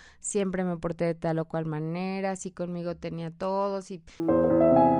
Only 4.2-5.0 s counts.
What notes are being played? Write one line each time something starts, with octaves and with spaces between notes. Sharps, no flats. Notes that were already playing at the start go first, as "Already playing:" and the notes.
Already playing: E3
E2 C5
C5
E2
E5
C3
G#5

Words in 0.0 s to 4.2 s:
siempre me porté de tal o cual manera, si conmigo tenía todo, si,